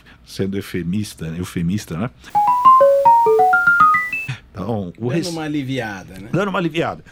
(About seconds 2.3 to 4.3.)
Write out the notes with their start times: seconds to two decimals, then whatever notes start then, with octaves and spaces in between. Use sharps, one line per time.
2.35 G#5
2.47 B5
2.65 C6
2.81 C#5
3.05 A#5
3.26 A4
3.39 F#5
3.53 F6
3.67 F6
3.80 D#6
3.94 B6
4.13 E7